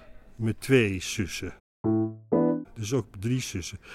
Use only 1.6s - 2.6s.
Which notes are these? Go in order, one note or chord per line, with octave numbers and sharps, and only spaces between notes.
A2
E3 B3 D4